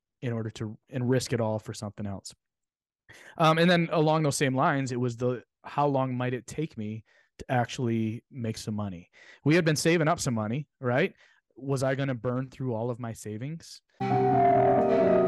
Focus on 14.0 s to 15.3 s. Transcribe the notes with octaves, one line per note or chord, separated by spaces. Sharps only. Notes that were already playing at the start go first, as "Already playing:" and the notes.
Already playing: C3 G3 G5
C3 F#5
C3 F5
E5
C3 D#5
D5
A#3 D#5
E5
F#3
D#5